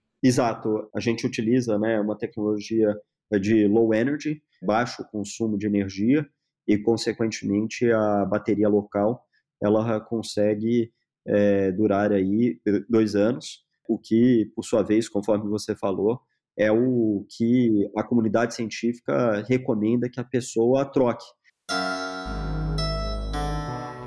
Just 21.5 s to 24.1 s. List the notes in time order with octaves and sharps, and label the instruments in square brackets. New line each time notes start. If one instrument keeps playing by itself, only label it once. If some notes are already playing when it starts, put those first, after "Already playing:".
[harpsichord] F#2 E5 F5
[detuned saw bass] G#1
[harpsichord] E5
D3
[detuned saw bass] B2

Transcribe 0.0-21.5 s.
Exato. A gente utiliza né, uma tecnologia de low energy, baixo consumo de energia, e, consequentemente, a bateria local ela consegue é, durar aí dois anos, o que, por sua vez, conforme você falou, é o que a comunidade científica recomenda que a pessoa troque.